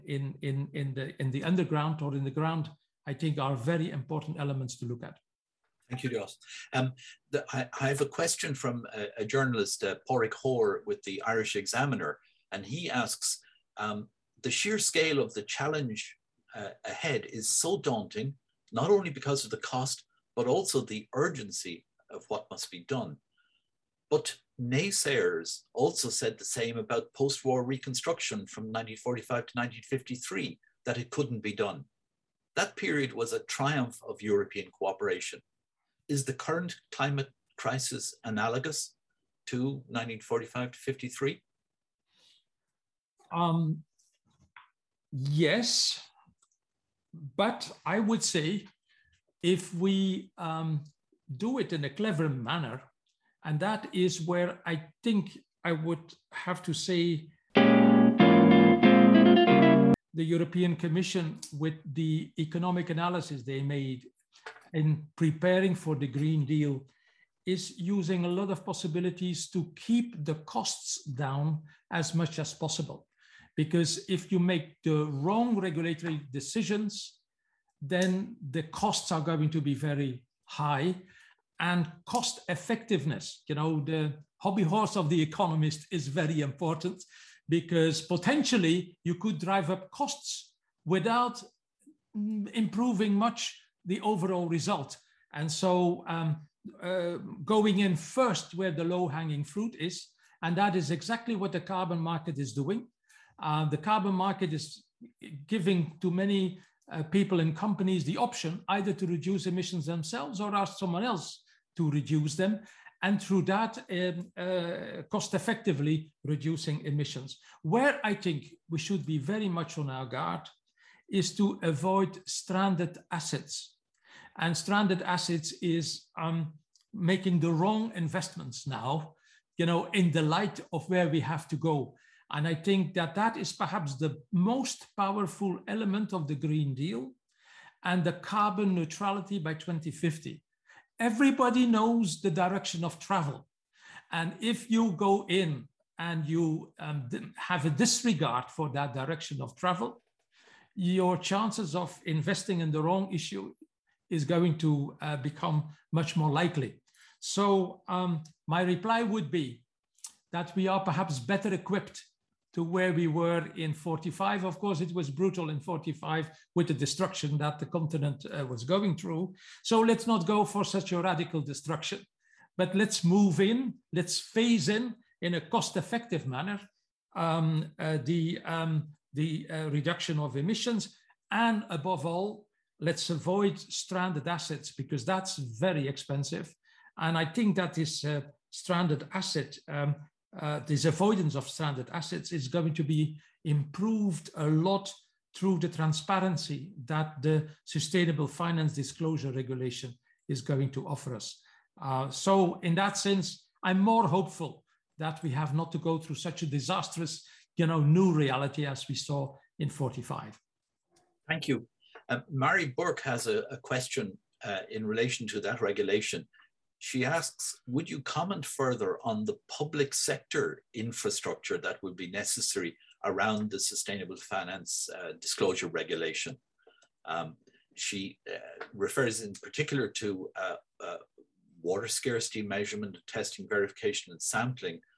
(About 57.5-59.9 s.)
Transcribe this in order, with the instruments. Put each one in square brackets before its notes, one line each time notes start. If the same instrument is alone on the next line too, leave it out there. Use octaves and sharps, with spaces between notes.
[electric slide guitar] A#2 G#3 C#4 G4
G#2 E3 A#3 C#4 F4
F4
A#2 G#3 C4 F4
E4
F4
F4
C#3 G3 A#3 F4
E4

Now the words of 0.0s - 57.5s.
in, in, in, the, in the underground or in the ground, I think are very important elements to look at. Thank you, Jos. Um, I, I, have a question from a, a journalist, uh, Pádraig Hoare, with the Irish Examiner, and he asks, um, the sheer scale of the challenge uh, ahead is so daunting, not only because of the cost, but also the urgency of what must be done. But naysayers also said the same about post war reconstruction from 1945 to 1953, that it couldn't be done. That period was a triumph of European cooperation. Is the current climate crisis analogous to 1945 to 53? Um, yes, but I would say if we um, do it in a clever manner, and that is where I think I would have to say